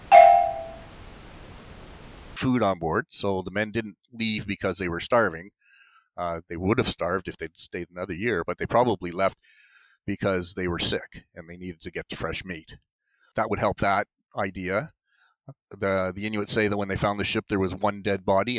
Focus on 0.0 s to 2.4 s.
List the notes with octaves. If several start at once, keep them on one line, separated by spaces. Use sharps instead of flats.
E5 F5 G5